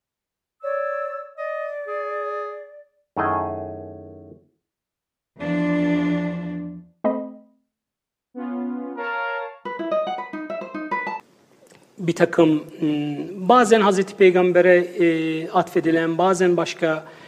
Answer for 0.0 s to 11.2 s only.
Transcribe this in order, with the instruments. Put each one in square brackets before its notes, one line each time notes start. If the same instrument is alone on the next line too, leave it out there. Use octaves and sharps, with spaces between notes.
[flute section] C#5 D5 E6
[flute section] D5 [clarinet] D#5
[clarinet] G#4
[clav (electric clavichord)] F#2 D#3 A3 E4 G#4 D#5
[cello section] E2 F3 D4
[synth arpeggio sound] A3 C4 D#5 B5
[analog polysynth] B3 C#4 F4
[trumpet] A#4 [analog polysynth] C#5 F5 A5
[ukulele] B4
E4
D#5
F#5
B4
D#4
E5
C5
D#4
B4
A5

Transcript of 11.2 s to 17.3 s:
bir takım bazen Hazreti Peygamber'e e, atfedilen, bazen başka